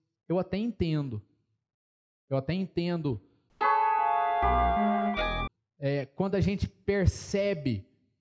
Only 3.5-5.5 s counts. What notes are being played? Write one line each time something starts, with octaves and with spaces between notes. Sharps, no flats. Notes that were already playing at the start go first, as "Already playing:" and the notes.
G#4 A4 B4 C#5
F5
B1 G4 B5
G#3
E1 D#5 F5 G#5 D6